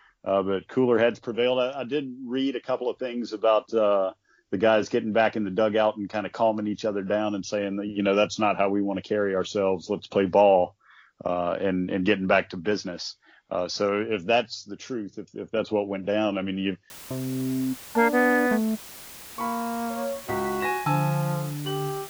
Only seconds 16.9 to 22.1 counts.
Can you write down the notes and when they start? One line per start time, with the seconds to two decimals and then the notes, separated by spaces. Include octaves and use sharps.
17.11 C3
17.95 A#3 D4
18.12 B3
18.51 A3
19.38 A#3 B5 C#6
19.90 C#5
20.28 C#2 F#4 B6
20.60 G#5 A#6 E7
20.86 D3 F3 G#5 A5 E6
21.66 G4 F#7